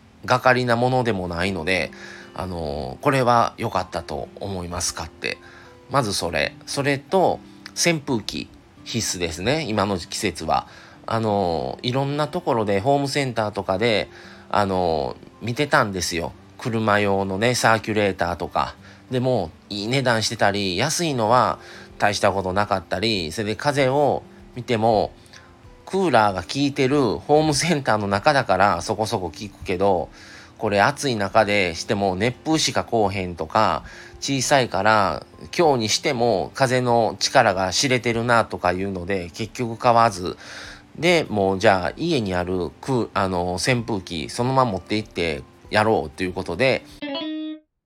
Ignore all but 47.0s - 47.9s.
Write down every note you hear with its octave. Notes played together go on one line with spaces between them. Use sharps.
D4
C#4
E4
D#4